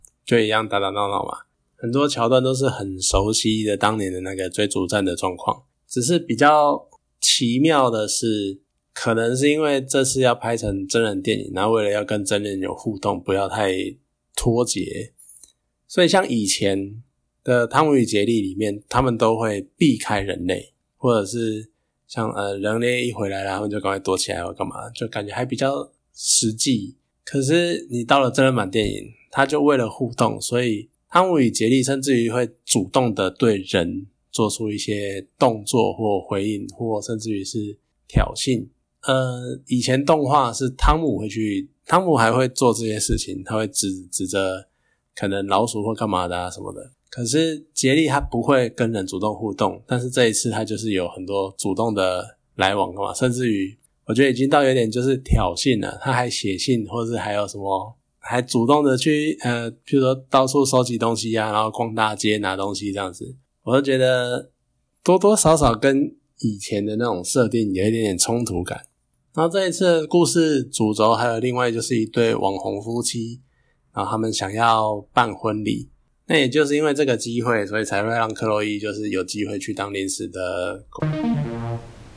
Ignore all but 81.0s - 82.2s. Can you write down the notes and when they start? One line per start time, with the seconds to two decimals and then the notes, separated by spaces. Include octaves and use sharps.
81.02 D#3
81.13 D#4
81.23 A#3
81.34 D3
81.44 A#2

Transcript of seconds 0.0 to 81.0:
就一样打打闹闹嘛，很多桥段都是很熟悉的当年的那个追逐战的状况。只是比较奇妙的是，可能是因为这次要拍成真人电影，然后为了要跟真人有互动，不要太脱节，所以像以前的《汤姆与杰利》里面，他们都会避开人类，或者是像呃人类一回来，然后就赶快躲起来或干嘛，就感觉还比较实际。可是你到了真人版电影。他就为了互动，所以汤姆与杰利甚至于会主动的对人做出一些动作或回应，或甚至于是挑衅。呃，以前动画是汤姆会去，汤姆还会做这些事情，他会指指着可能老鼠或干嘛的啊什么的。可是杰利他不会跟人主动互动，但是这一次他就是有很多主动的来往干嘛，甚至于我觉得已经到有点就是挑衅了，他还写信，或者是还有什么。还主动的去 呃，比如说到处收集东西呀，然后逛大街拿东西这样子，我就觉得多多少少跟以前的那种设定有一点点冲突感。然后这一次故事主轴还有另外就是一对网红夫妻，然后他们想要办婚礼，那也就是因为这个机会，所以才会让克洛伊就是有机会去当临时的